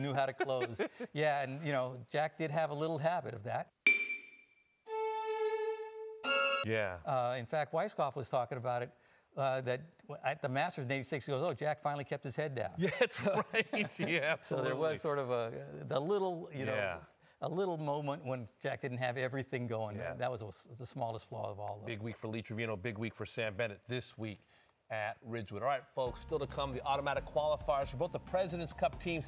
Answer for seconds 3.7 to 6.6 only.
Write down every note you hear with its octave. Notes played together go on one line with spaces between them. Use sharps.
D7
A4
C#5 E6 F6